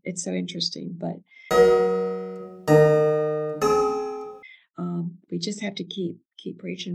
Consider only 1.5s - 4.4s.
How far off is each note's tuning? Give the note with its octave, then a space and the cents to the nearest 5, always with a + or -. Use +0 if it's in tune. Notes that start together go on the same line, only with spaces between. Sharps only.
F#3 +5 A#4 +35 D#5 +30
D#3 -35 A#5 +0
C4 +0 G#4 +25 D#6 +45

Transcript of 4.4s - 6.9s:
um, we just have to keep, keep preaching.